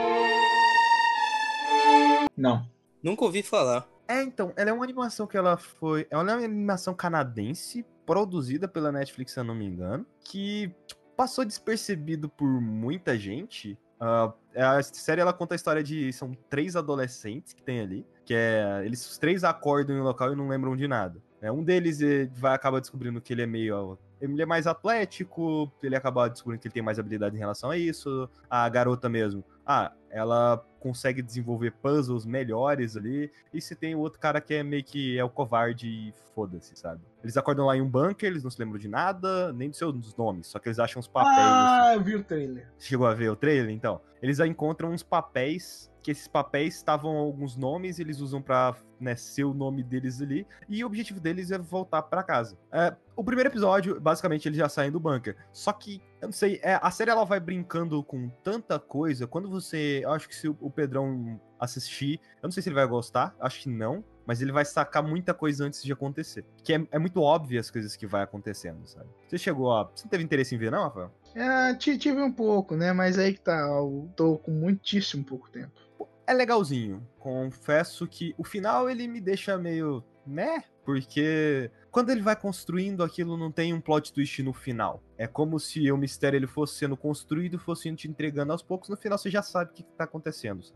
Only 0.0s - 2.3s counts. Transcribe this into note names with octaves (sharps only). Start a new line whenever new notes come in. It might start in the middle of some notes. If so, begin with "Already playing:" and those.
Already playing: A#3 F4 A4
A#5
A5
D4 A4 A5